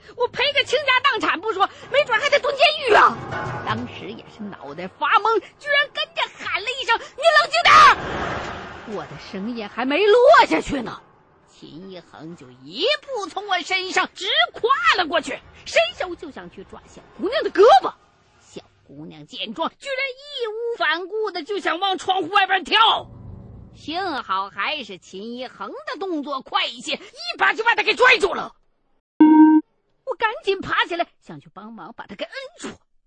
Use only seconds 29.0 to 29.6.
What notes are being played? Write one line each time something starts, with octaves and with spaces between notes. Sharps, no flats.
D#4